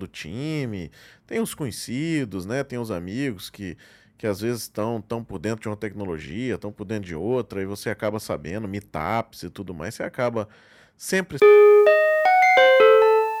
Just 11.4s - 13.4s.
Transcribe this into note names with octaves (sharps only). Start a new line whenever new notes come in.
G#4
D#5
F#5
C7
C5
A4
A5